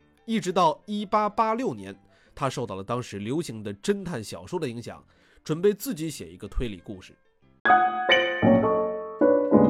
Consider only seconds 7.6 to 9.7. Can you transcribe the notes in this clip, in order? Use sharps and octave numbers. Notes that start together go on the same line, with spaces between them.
F#5 D#6 F#6 G#6
C5 A6 A#6 C#7 D7 F#7
A#1 F#3 C#4
A4 D#5 C#6
D4 B4 C#5
D#1 C#3 G#3 D4 B4